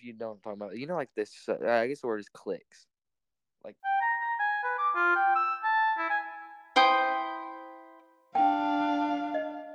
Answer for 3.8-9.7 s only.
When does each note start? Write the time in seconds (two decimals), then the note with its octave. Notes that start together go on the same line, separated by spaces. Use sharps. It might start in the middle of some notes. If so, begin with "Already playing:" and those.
3.84 G5
4.01 A#5
4.21 A#5
4.39 G#5
4.64 B4
4.78 D6
4.95 F4
5.15 G5
5.35 E6
5.63 A5
5.97 E4
6.10 G#5
6.76 E4 C5 G5 D#6
8.35 D4 F5 G5
9.34 D#5